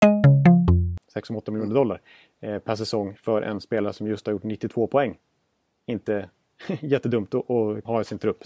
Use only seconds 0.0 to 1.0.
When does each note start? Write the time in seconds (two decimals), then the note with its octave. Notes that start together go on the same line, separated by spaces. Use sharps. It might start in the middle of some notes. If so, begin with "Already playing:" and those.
0.02 G#3 D#5
0.24 C#3
0.45 F3
0.68 F2